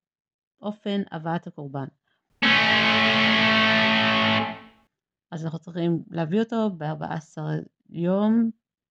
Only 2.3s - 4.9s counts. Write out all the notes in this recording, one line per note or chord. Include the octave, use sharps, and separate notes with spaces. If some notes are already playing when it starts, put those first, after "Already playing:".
A3 C#4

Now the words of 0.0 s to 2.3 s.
האופן הבאת הקורבן.